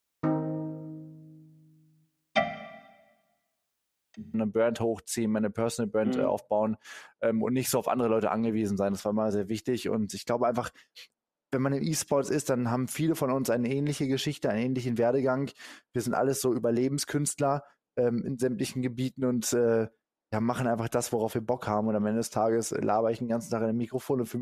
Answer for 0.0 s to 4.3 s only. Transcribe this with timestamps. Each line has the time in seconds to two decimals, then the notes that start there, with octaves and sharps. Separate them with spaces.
0.23 D#3 C4 D#4
2.36 D5 E5 F5 G5 D6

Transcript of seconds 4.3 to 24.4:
eine Brand hochziehen, meine Personal Brand mhm. äh, aufbauen ähm, und nicht so auf andere Leute angewiesen sein. Das war mal sehr wichtig und ich glaube einfach, wenn man im E-Sports ist, dann haben viele von uns eine ähnliche Geschichte, einen ähnlichen Werdegang. Wir sind alles so Überlebenskünstler ähm, in sämtlichen Gebieten und äh, ja, machen einfach das, worauf wir Bock haben. Und am Ende des Tages laber ich den ganzen Tag in einem Mikrofon und fühle